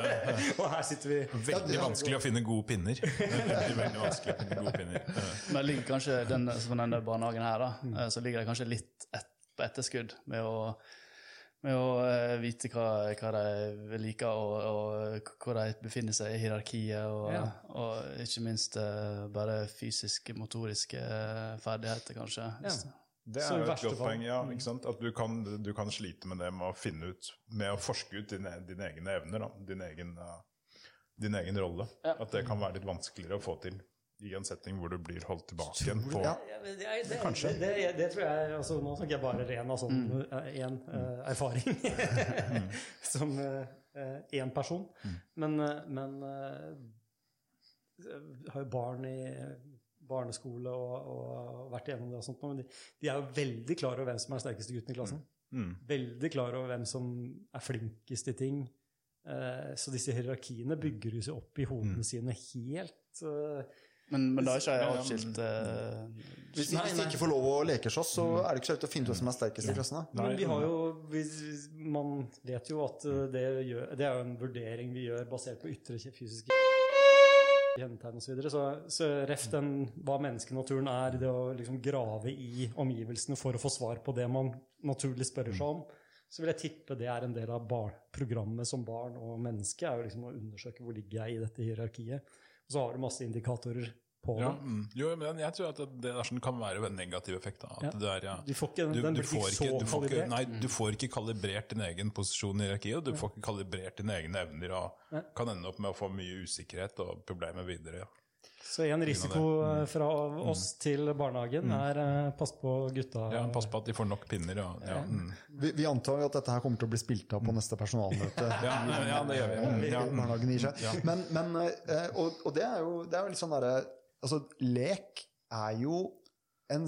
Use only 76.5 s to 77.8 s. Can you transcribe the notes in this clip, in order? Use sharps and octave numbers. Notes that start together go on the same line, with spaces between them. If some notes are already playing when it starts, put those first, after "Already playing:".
Already playing: C5
C#5